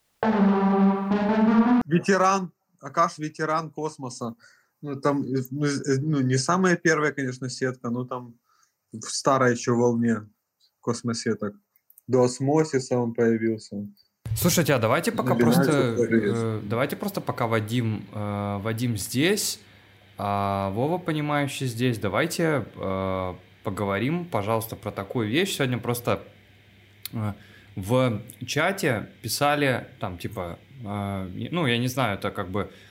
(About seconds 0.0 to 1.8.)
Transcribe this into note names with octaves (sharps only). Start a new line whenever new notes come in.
A3
G#3
G3
G#3
A3
A#3
B3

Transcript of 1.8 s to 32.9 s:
ветеран, Акаш ветеран космоса. Ну, там ну, ну, не самая первая, конечно, сетка, но там в старой еще волне космосеток. До осмосиса он появился. Слушайте, а давайте пока просто, э, давайте просто пока Вадим, э, Вадим здесь, а Вова, понимающий здесь, давайте э, поговорим, пожалуйста, про такую вещь. Сегодня просто э, в чате писали там типа, э, ну я не знаю, это как бы